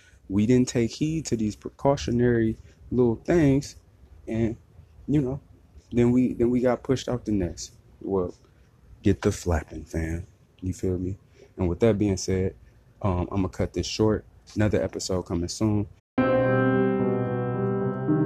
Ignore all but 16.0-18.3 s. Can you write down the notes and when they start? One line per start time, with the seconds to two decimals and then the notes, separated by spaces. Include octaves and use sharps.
16.18 B2 C4
16.45 G3
16.73 G3
16.99 B2
17.27 B2
17.54 G3
17.81 C3
18.08 D#3